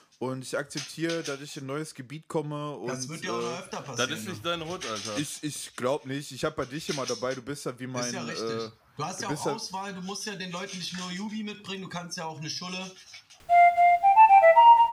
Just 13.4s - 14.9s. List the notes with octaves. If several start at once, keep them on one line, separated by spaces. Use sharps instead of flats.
F5
F5
G5
A5
G5
E5
A#5
A#5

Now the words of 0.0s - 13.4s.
und ich akzeptiere, dass ich in ein neues Gebiet komme und Das wird ja auch noch äh, öfter Das passieren. ist nicht dein Hut, Alter. ich, ich glaube nicht. Ich habe bei dich immer dabei, du bist ja wie mein ist ja richtig. äh, du hast ja auch Auswahl, du musst ja den Leuten nicht nur Jubi mitbringen, du kannst ja auch eine Schulle.